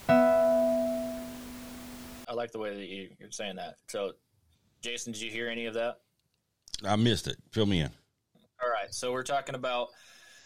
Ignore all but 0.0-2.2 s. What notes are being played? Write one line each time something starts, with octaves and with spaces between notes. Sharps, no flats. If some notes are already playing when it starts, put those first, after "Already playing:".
B3 E5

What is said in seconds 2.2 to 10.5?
I like the way that you, you're saying that. So jason did you hear any of that? I missed it. Fill me in. All right, so we're talking about